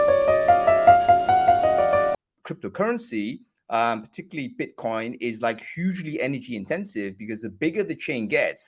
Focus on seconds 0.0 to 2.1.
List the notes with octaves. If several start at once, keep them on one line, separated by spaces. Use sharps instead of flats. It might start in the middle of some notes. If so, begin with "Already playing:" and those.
Already playing: D5
C#5
D#5
F5
E5
F5
F5
F#5
F5
D#5
D5
D5